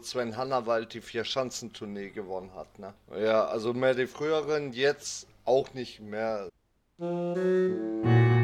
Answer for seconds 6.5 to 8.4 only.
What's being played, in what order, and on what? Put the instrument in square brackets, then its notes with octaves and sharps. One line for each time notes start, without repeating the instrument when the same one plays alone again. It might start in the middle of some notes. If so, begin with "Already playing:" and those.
[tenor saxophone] F3
F#3
A2
[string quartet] A#2 F#4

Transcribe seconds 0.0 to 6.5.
Sven Hannawald die Vier-Schanzentournee gewonnen hat. Ne? Ja, also mehr die früheren, jetzt auch nicht mehr